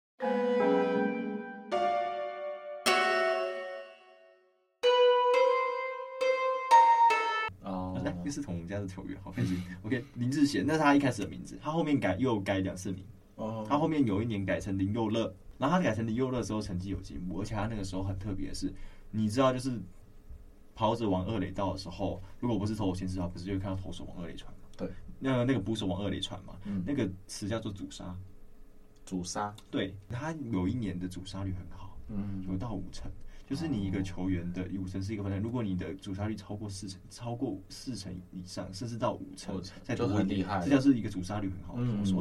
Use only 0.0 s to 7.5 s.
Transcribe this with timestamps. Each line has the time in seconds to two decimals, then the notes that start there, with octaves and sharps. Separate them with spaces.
0.20 G#3 A#3 B3 B4 C5
0.60 F#3 C#4 G#4 G5
0.96 G#3 A#3
1.72 F#4 D5 F5
2.86 F#4 C#5 E5
4.83 B4
5.34 C5
6.21 C5
6.71 A#5
7.10 A4